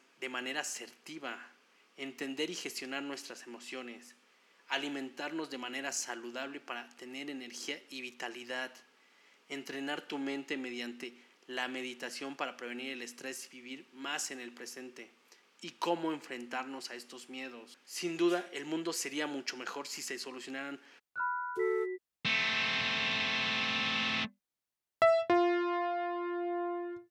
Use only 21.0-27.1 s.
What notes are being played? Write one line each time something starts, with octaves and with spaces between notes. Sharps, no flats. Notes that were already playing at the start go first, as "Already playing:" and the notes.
B5 F6 F#6
F#4 A4 B6
A3 C4
E5
F4